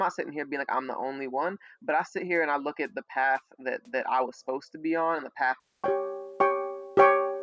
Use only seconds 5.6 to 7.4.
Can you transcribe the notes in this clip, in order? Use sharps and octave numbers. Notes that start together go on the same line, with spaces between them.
G4 C#5 G5 C#6
G4 C#5 G5 C#6
G4 C#5 G5 C#6